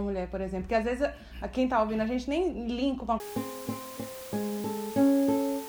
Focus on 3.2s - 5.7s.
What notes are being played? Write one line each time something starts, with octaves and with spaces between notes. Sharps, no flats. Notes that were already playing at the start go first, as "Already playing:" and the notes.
Already playing: G#4
C4
C4
C4
G#3
A4
C#4
A4